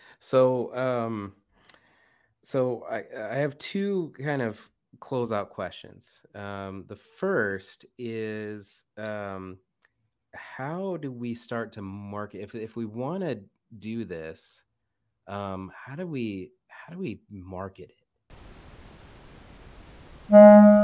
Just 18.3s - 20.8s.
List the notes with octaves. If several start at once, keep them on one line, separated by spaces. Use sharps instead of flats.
G#3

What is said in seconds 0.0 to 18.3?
So, um, so I I have two kind of closeout questions. Um, the first is um, how do we start to market if if we want to do this? Um, how do we how do we market it